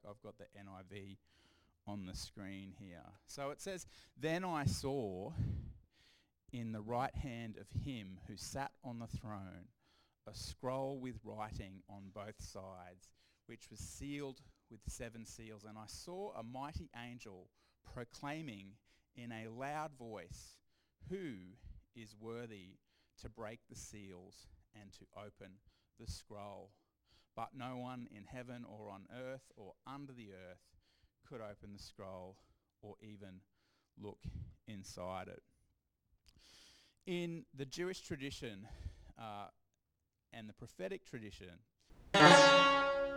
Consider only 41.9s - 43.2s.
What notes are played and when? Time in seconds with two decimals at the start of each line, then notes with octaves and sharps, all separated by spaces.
42.14 G3
42.20 D3
42.25 F3
42.31 C#4